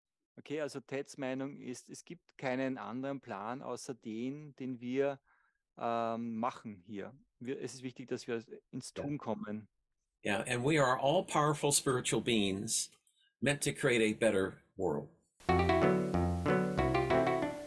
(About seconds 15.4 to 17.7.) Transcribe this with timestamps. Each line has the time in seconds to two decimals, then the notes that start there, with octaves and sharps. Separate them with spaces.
15.49 F2 F#4
15.59 G4
15.69 E4 F#4
15.82 D3 F#3 B3
16.14 F2
16.46 D3 F#3 B3
16.78 C2 E4 F#4
16.94 F4 G4
17.10 C3 E3 A3 C4 E4 F#4
17.27 E4 F#4
17.42 D4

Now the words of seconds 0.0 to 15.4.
Okay, also Teds Meinung ist, es gibt keinen anderen Plan außer den, den wir ähm, machen hier. Wir, es ist wichtig, dass wir ins. Tun kommen. Yeah, and we are all powerful spiritual beings meant to create a better world.